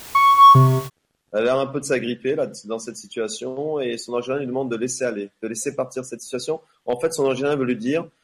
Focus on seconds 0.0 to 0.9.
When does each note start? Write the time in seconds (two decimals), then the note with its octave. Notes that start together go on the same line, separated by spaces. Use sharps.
0.15 C#6
0.55 C3